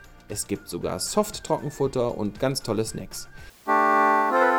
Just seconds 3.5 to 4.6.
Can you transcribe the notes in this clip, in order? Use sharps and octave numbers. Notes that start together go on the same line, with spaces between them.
A3 D4 G4
C4 F4 A4 C5
B4